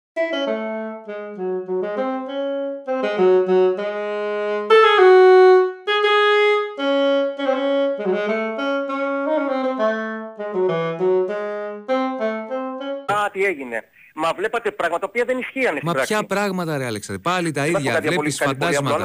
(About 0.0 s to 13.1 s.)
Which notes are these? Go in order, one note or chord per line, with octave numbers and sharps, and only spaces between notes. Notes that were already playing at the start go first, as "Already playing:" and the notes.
E4
C#4
A3
G#3
F#3
F#3
G#3
C4
C#4
C4
G#3
F#3
F#3
G#3
A4
G#4
F#4
G#4
G#4
C#4
C#4
C4
C#4
G#3
F#3
G#3
A3
C#4
C#4
D#4
C#4
C4
C4
A3
G#3
F#3
E3
F#3
G#3
C4
A3
C4
C#4